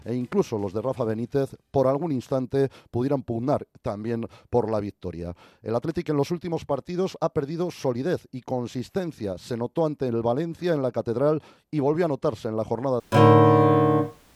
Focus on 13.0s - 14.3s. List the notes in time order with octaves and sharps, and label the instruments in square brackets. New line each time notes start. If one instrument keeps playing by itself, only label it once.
[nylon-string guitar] A2 D3 D#3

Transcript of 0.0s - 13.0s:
e incluso los de Rafa Benítez por algún instante pudieran pugnar también por la victoria. El Atlético en los últimos partidos ha perdido solidez y consistencia. Se notó ante el Valencia en la catedral y volvió a notarse en la jornada